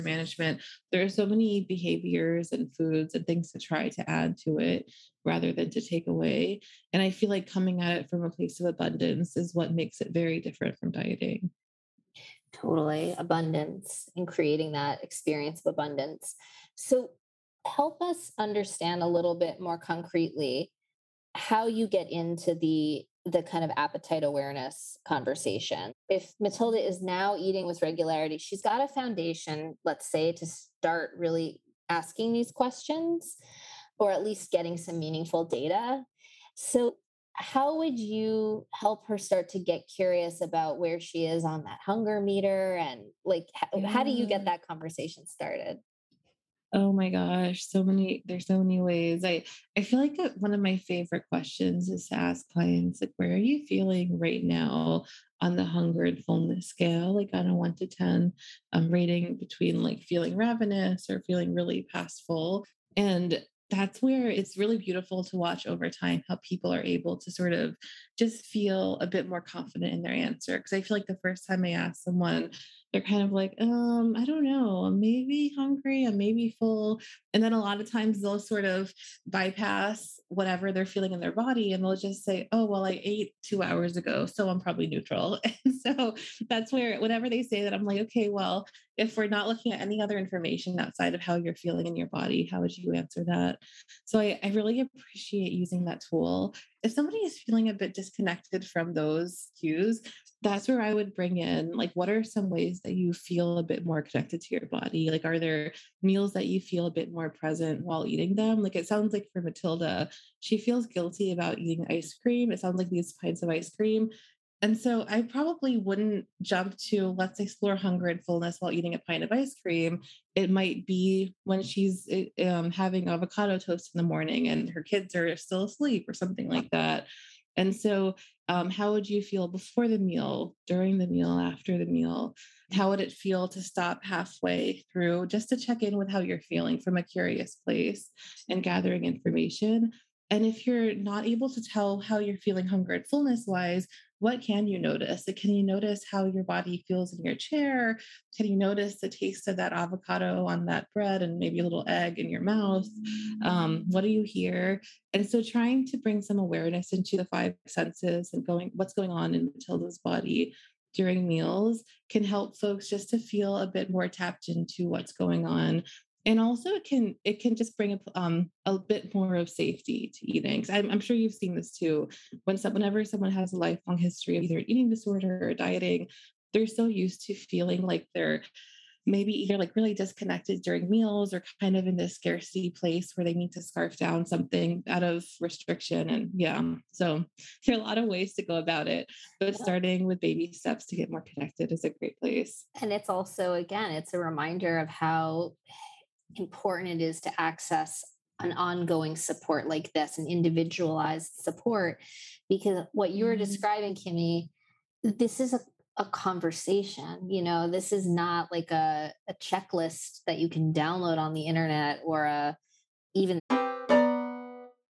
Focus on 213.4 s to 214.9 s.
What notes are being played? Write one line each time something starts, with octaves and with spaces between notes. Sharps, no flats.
C4 G4 B4
B3 D5 A#5